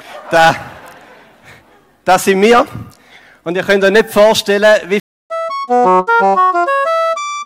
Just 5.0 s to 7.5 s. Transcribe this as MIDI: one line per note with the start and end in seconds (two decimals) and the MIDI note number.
5.31 5.48 76
5.50 5.63 85
5.69 5.84 59
5.85 5.99 54
6.08 6.20 70
6.21 6.34 55
6.36 6.50 66
6.53 6.64 65
6.67 6.84 73
6.86 7.12 76
7.16 7.42 86